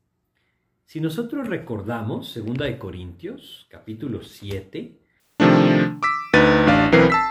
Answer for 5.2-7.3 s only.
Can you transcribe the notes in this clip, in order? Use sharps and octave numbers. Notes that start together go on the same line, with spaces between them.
C3 D#3 F3 A3 D4
D6 E6 B6
D2 D#4 B4 A6 D#7
A1 D4 F5
B1 E3 C4 A#4 B4 C7
A5 E6 B6